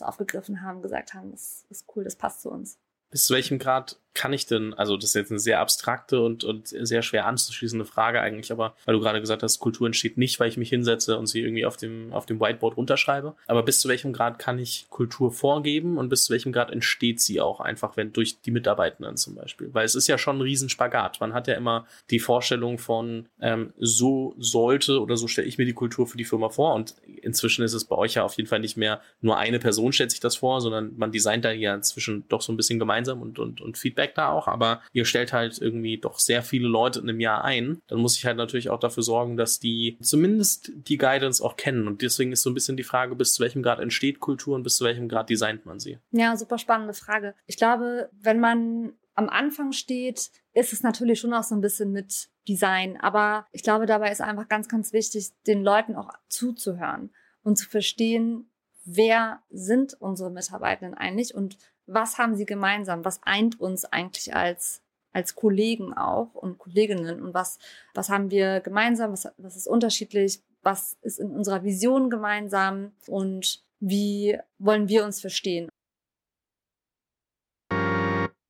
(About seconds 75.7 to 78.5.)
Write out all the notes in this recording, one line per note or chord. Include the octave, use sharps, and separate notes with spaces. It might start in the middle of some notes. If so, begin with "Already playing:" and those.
G2 F3 C#4 A#4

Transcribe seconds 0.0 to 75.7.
aufgegriffen haben, gesagt haben, das ist cool, das passt zu uns. Bis zu welchem Grad kann ich denn, also das ist jetzt eine sehr abstrakte und, und sehr schwer anzuschließende Frage eigentlich, aber weil du gerade gesagt hast, Kultur entsteht nicht, weil ich mich hinsetze und sie irgendwie auf dem, auf dem Whiteboard runterschreibe. Aber bis zu welchem Grad kann ich Kultur vorgeben und bis zu welchem Grad entsteht sie auch einfach, wenn durch die Mitarbeitenden zum Beispiel? Weil es ist ja schon ein Riesenspagat. Man hat ja immer die Vorstellung von, ähm, so sollte oder so stelle ich mir die Kultur für die Firma vor. Und inzwischen ist es bei euch ja auf jeden Fall nicht mehr nur eine Person stellt sich das vor, sondern man designt da ja inzwischen doch so ein bisschen gemeinsam und, und, und Feedback Feedback da auch, aber ihr stellt halt irgendwie doch sehr viele Leute in einem Jahr ein. Dann muss ich halt natürlich auch dafür sorgen, dass die zumindest die Guidance auch kennen. Und deswegen ist so ein bisschen die Frage, bis zu welchem Grad entsteht Kultur und bis zu welchem Grad designt man sie? Ja, super spannende Frage. Ich glaube, wenn man am Anfang steht, ist es natürlich schon auch so ein bisschen mit Design. Aber ich glaube, dabei ist einfach ganz, ganz wichtig, den Leuten auch zuzuhören und zu verstehen, wer sind unsere Mitarbeitenden eigentlich und was haben sie gemeinsam? Was eint uns eigentlich als als Kollegen auch und Kolleginnen und was was haben wir gemeinsam? Was was ist unterschiedlich? Was ist in unserer Vision gemeinsam und wie wollen wir uns verstehen?